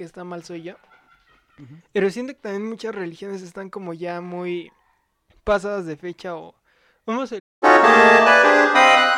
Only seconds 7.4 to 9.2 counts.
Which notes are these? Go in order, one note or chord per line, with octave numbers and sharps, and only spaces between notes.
C#4 D#4 F4 F#4 A4 C#5
A3 A#3 G4 G#4 D#5 A5
B4 D5 G#5 F#6
D4 G4 G#4 C5
C4 D#5 F5 G5 B5 D#6
F#6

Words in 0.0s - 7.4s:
que está mal soy yo. Pero siento que también muchas religiones están como ya muy pasadas de fecha o... ¿Cómo se